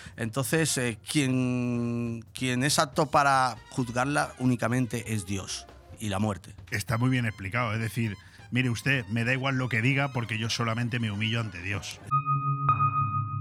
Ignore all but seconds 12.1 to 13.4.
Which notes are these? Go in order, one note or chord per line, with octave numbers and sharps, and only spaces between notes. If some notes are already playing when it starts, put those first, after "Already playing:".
Already playing: C#3 D#6
C#3
G#2 D#6
G#2